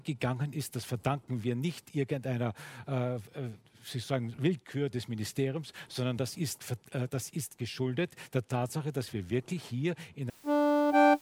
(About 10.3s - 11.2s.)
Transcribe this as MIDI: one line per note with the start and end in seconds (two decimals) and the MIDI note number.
10.46 10.90 62
10.93 11.13 62
10.93 11.13 79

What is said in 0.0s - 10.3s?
gegangen ist, das verdanken wir nicht irgendeiner äh, äh Sie sagen Willkür des Ministeriums, sondern das ist, äh, das ist geschuldet der Tatsache, dass wir wirklich hier in